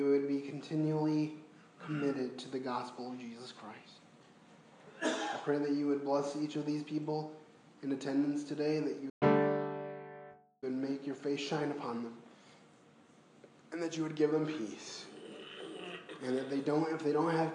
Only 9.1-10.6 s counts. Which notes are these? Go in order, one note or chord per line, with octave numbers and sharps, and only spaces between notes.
D3 G3 A3